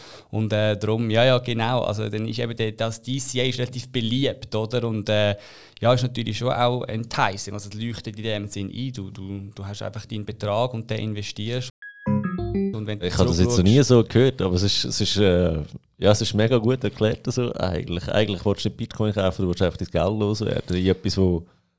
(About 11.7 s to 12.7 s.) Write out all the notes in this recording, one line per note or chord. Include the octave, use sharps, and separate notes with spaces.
G#6
G#2 C#3 G#3 C5 B5
F3 F#3 D#6 E6 G#6
A#1 G#2 F4
G3 G4